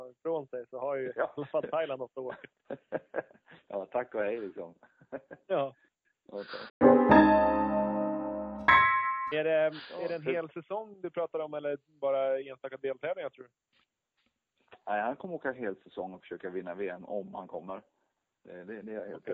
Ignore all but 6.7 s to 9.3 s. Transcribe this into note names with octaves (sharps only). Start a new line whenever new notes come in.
B3 C4 D4 G4 G#4 C5
C#2 C4 D#4 D#5 A5 G#6
C6 E6 G#6 A#6 B6 C#7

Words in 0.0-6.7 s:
ifrån sig så har ju Ja. i alla fall Thailand något åka. ja, tack och hej liksom. Ja. Tack.